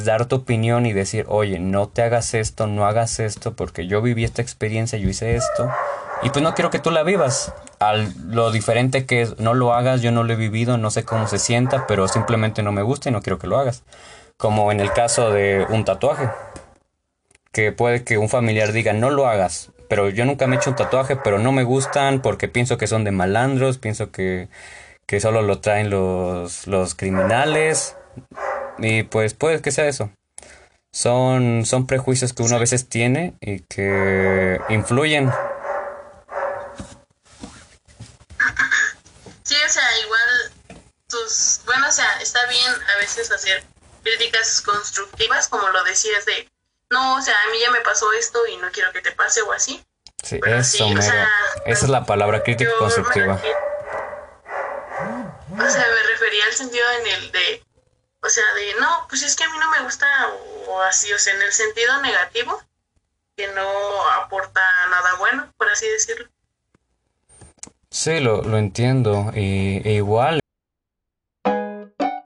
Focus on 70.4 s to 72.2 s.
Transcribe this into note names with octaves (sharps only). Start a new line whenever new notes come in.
G#3 G#4 B4 G#5
D4 F#5 G5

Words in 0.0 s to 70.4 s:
dar tu opinión y decir, oye, no te hagas esto, no hagas esto, porque yo viví esta experiencia, yo hice esto, y pues no quiero que tú la vivas. Al, lo diferente que es, no lo hagas, yo no lo he vivido, no sé cómo se sienta, pero simplemente no me gusta y no quiero que lo hagas. Como en el caso de un tatuaje que puede que un familiar diga no lo hagas, pero yo nunca me he hecho un tatuaje, pero no me gustan porque pienso que son de malandros, pienso que, que solo lo traen los, los criminales y pues puede que sea eso. Son, son prejuicios que uno a veces tiene y que influyen. Sí, o sea, igual tus, bueno, o sea, está bien a veces hacer críticas constructivas, como lo decías de no, o sea, a mí ya me pasó esto y no quiero que te pase o así. Sí, eso, Esa es la palabra crítica constructiva. o sea, me refería al sentido en el de, o sea, de, no, pues es que a mí no me gusta o así, o sea, en el sentido negativo, que no aporta nada bueno, por así decirlo. Sí, lo, lo entiendo. Y, e igual